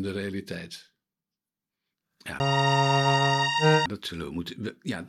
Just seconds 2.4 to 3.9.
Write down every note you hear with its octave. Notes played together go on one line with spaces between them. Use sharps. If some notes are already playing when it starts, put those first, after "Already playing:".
Already playing: C#3 A#5
D#3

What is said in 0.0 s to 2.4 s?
de realiteit? Ja,